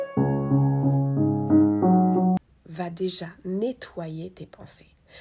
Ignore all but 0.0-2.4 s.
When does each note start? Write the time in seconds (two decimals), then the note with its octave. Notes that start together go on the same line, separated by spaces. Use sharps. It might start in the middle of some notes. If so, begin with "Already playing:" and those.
Already playing: C#5
0.17 C#2
0.50 C#3
0.83 C#3
1.17 G#2
1.50 G#2
1.82 F#3
2.16 F#3